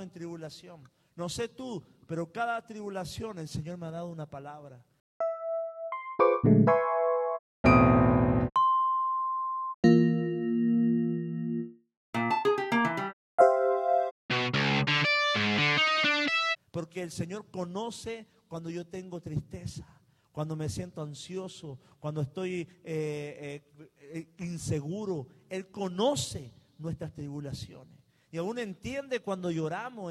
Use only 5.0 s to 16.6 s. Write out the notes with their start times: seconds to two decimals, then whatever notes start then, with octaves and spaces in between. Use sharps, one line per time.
5.20 E5
5.92 C6
6.19 F4 G#4 B4 C5 C#6 D6
6.43 A#2 D3 F#3 G#3 A3
6.67 B4 E5 G#5 C6 C#6
7.64 B1 E2 A2 C4 D#6 D7
8.56 C6
9.84 E3 A#3 F4
12.14 A#2
12.30 A5
12.45 G#4
12.58 G4
12.72 A#3
12.85 E3
12.97 G3
13.39 G4 C5 E5 F5
14.31 B2
14.54 C#2
14.88 D3
15.04 D5
15.34 G#2
15.57 D3
15.77 D#4
16.04 D4
16.28 E5